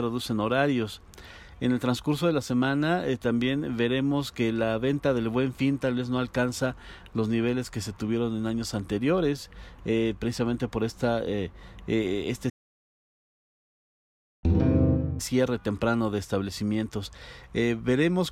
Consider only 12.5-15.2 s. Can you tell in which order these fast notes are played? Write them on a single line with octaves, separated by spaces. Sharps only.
E2 G2 D#3 C3